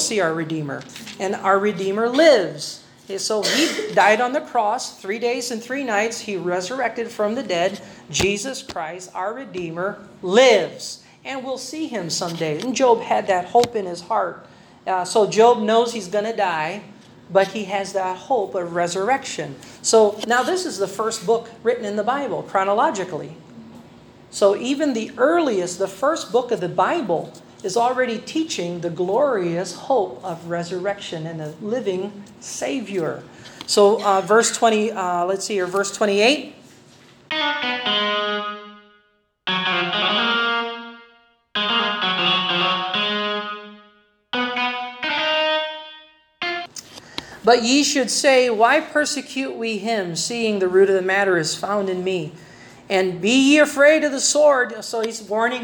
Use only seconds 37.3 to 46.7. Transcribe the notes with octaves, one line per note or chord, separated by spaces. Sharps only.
D#4
D4
B3
G#3
F#3
F#3
F3
G#3
F#3
G#3
A#3
G#3
A#3
G#3
F#3
F3
F#3
F3
F#3
G#3
B3
B3
D#4
D4
D#4
F4